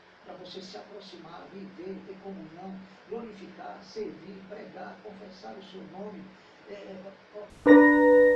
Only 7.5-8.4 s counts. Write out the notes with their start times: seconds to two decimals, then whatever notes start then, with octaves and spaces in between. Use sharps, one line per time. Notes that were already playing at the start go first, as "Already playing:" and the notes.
7.66 D4 B4 A#5 A#6